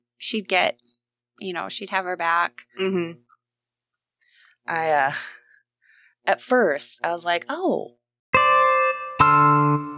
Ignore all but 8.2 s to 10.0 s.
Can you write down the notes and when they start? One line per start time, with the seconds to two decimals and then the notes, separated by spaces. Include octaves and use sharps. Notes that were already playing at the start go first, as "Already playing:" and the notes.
8.34 C5 D5
9.20 D3 A5 C6 E6 F6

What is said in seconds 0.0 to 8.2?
she'd get you know she'd have her back. Mm-hmm. I uh at first I was like, oh,